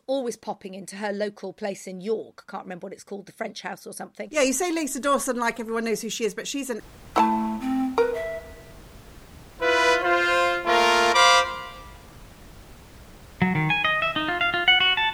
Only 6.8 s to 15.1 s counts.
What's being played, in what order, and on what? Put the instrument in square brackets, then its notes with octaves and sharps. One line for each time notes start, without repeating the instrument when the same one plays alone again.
[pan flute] A3 [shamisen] E4 F#5 A5
[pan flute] C4
[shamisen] A#4 [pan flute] B4
[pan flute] E5
[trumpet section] E4 F4 B4
F4 C5
A3 A#3 F4 A#4
C5 F5 B5 D6
[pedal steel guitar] F#3
D#3
G#5
D#5
E5
D#4
F4
F5
F4
F#5
F#4
A5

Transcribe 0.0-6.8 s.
always popping into her local place in York. Can't remember what it's called, the French House or something. Yeah, you say Lisa Dawson like everyone knows who she is, but she's an